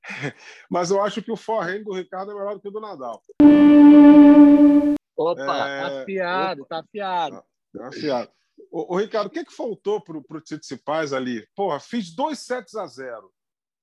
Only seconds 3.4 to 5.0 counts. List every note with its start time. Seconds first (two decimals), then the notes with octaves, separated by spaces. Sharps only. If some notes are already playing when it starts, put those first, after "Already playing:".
Already playing: D4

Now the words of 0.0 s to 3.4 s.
Mas eu acho que o forehand do Ricardo é melhor do que o do Nadal.